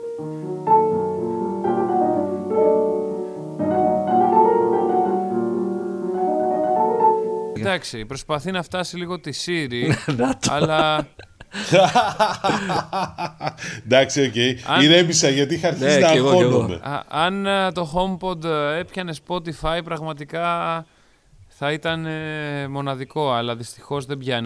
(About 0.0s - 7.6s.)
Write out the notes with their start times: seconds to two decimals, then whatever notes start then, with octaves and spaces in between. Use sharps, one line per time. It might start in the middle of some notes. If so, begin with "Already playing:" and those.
Already playing: A#4
0.18 D#3
0.42 F#3
0.67 F#2 A4 A5
0.91 F#2
1.16 A#2
1.41 G3
1.64 A#2 G4 G5
1.77 G4 G5
1.88 A#2 F#4 F#5
2.00 D#4 D#5
2.13 G2 D4 D5
2.25 F#4
2.38 F#3
2.49 A3 A4
2.57 D#5
2.61 F#3 D4 D5
2.86 F#3
3.11 F#3
3.35 D#3
3.59 G2 D#4 D#5
3.71 F#4 F#5
3.83 F#3 D#4 D#5
4.07 A#2 F#4 F#5
4.20 G4 G5
4.32 F#3 A4 A5
4.44 A#4 A#5
4.56 A#2
4.73 G4 G5
4.81 F#3
4.89 F#4 F#5
5.05 G3 F#4 F#5
5.30 A#2
5.54 G3
5.78 G3
6.02 F#3
6.14 F#4 F#5
6.27 F#3 D#4 D#5
6.40 F#4 F#5
6.51 F#3 D#4 D#5
6.63 F#4 F#5
6.76 F#3 A4 A5
6.88 A#4 A#5
6.99 F#3 A4 A5
7.24 F#3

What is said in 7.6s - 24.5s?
Εντάξει, προσπαθεί να φτάσει λίγο τη Siri, Να το. αλλά Εντάξει, οκ. Αν- Ηρέμησα γιατί είχα αρχίσει Ναι, να κι εγώ, κι εγώ. αγχώνομαι. α, αν ε, το HomePod ε, έπιανε Spotify, πραγματικά θα ήταν ε, μοναδικό, αλλά δυστυχώς δεν πιάνει.